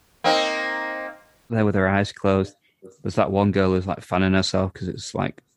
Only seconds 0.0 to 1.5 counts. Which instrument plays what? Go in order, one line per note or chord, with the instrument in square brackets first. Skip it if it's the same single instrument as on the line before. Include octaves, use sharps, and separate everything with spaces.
[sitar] A#3 C4 D#4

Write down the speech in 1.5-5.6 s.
there with their eyes closed. There's that one girl who's like fanning herself because it's like